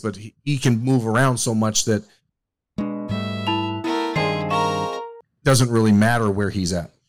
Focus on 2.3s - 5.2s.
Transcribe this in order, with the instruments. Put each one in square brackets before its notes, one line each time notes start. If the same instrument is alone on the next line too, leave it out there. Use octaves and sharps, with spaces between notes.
[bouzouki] B2 [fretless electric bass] G#3 D4
[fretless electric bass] G#2 G3 A3 [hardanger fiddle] E5
[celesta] E4 A5 F7 [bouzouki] B4
[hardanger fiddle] A3 A#4 [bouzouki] B3 [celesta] E4
[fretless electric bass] G2 D#3 [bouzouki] F3 G#3 C4 [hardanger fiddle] G#4 [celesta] C7
[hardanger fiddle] A#4 A#5 [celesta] F5 C#6 E7